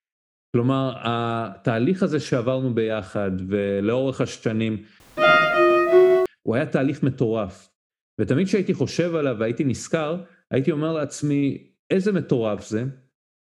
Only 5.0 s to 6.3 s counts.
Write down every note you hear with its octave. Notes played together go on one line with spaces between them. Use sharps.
D#5 F5
F4 D#5
F#4 E5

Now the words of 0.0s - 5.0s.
כלומר, התהליך הזה שעברנו ביחד ולאורך השנים,